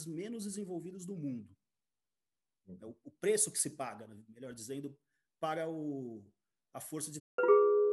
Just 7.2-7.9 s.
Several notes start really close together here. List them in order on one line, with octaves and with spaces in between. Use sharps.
B4 F4 G#4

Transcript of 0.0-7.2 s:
menos desenvolvidos do mundo. É o preço que se paga, né, melhor dizendo, para o, a força de